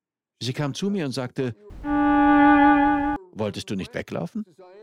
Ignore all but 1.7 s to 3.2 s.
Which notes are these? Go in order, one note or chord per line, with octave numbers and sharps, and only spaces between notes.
D4 G#5